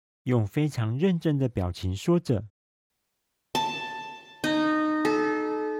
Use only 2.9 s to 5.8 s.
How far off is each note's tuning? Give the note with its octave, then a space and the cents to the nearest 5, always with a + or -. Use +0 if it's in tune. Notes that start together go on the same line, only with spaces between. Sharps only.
A5 +5
D#4 -15
A4 -30